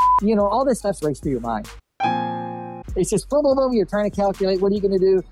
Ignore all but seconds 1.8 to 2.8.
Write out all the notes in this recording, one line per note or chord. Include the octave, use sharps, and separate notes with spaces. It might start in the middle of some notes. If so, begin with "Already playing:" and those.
G5
A#2 F3 C4 G#5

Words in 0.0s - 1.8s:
You know, all this stuff's raced through your mind.